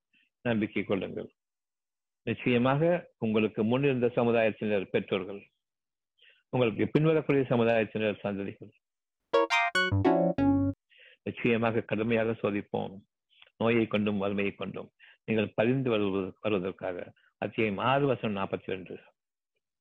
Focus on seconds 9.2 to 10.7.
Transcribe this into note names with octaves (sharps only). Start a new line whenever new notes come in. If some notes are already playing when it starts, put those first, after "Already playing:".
E4 A#4 C#5
F5 G5 A#5 C6 D6 D#6
F#3 C#6 F#6
G2
F3 C#4 D4 E4 F#4
G1 C#4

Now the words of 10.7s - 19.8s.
நிச்சயமாக கடுமையாக சோதிப்போம் நோயை கொண்டும் வறுமையை கொண்டும். நீங்கள் பரிந்து வருவதற்காக அத்தியாயம் ஆறு வருஷம் நாற்பத்தி ரெண்டு.